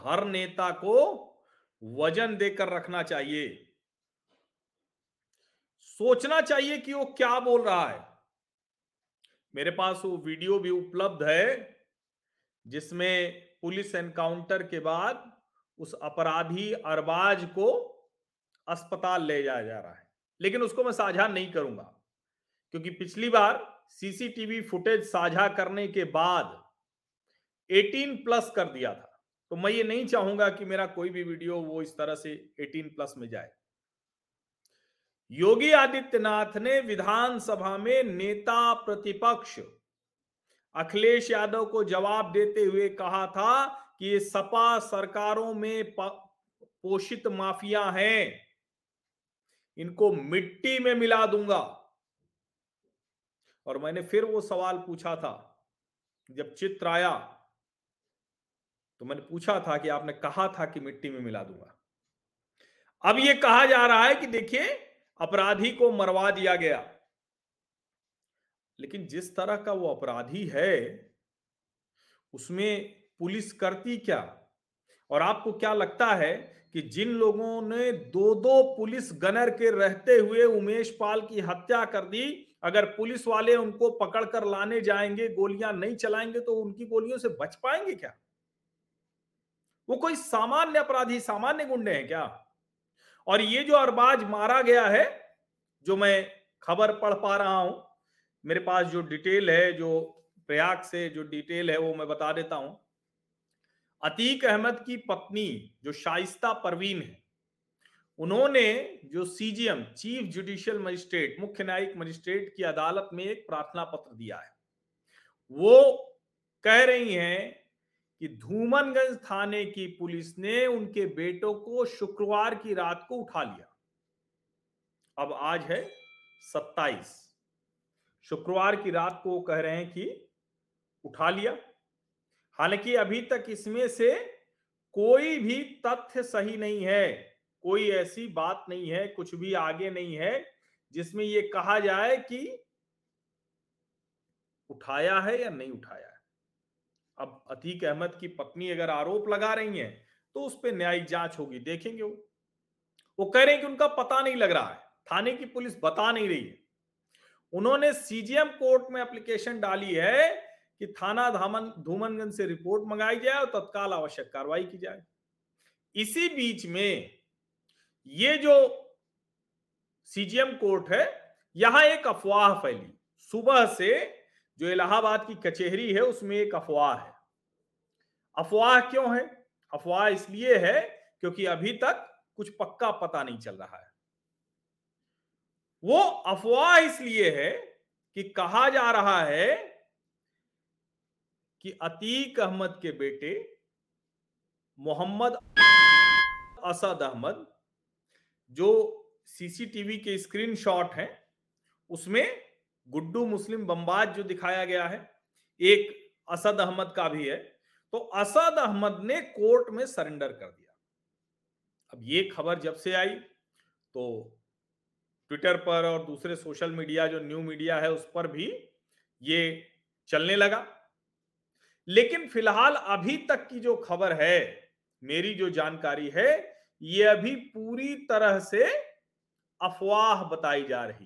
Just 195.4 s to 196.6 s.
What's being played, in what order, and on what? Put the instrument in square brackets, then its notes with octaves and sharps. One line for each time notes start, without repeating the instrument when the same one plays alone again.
[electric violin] C6 G#6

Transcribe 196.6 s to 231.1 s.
असद अहमद, जो सीसीटीवी के स्क्रीनशॉट हैं। उसमें गुड्डू मुस्लिम बम्बाज जो दिखाया गया है, एक असद अहमद का भी है तो असद अहमद ने कोर्ट में सरेंडर कर दिया। अब ये खबर जब से आई तो ट्विटर पर और दूसरे सोशल मीडिया, जो न्यू मीडिया है, उस पर भी ये चलने लगा। लेकिन फ़िलहाल अभी तक की जो खबर है, मेरी जो जानकारी है, ये अभी पूरी तरह से अफवाह बताई जा रही